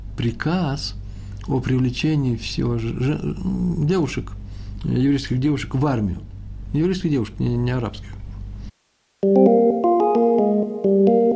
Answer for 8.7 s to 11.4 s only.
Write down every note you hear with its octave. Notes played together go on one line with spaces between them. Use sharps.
G3
C4
A#3
F4
G#4
A#3
G#3
G3
A#3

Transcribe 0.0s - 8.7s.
приказ о привлечении всего же, девушек, еврейских девушек в армию. Еврейских девушек, не, не арабских.